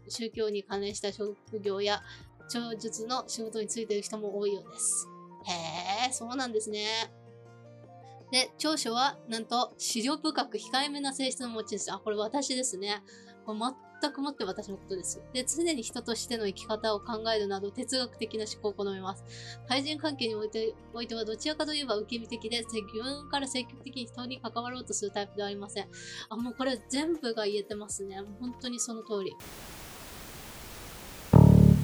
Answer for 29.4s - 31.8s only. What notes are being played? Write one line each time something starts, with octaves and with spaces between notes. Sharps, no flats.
D1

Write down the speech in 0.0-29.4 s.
教に関連した職業や超術の仕事についている人も多いようです。へえ、そうなんですね。で、長所は、なんと、資料深く控えめな性質の持ち主。あ、これ私ですね。これ全くもって私のことです。で、常に人としての生き方を考えるなど、哲学的な思考を好みます。対人関係においておいては、どちらかといえば受け身的で、自分から積極的に人に関わろうとするタイプではありません。あ、もうこれ全部が言えてますね。本当にその通り。